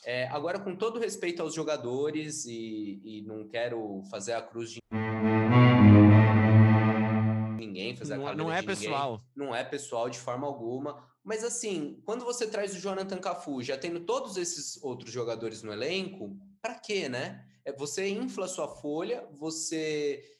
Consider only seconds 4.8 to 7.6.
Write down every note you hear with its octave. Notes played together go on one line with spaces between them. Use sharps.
A2
A2
B2
G#2
A2
A2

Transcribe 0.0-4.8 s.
É, agora, com todo respeito aos jogadores, e, e, não quero fazer a cruz de